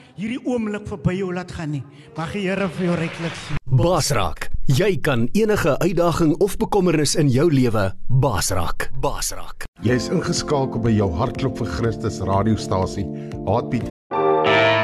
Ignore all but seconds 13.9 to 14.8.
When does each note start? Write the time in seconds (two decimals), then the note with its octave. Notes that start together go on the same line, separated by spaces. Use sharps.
14.11 D#2 G4 A5 D6
14.46 A2 E5 A#5